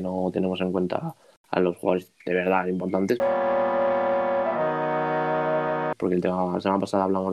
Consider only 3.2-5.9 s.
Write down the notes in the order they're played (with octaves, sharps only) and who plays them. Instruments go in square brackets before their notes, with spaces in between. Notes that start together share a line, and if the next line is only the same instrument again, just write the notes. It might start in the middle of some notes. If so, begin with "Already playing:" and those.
Already playing: [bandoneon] A#2 G3 B3 [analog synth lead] C#5
[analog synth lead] E5
[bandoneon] D#3 F#3 B3 [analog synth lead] D#5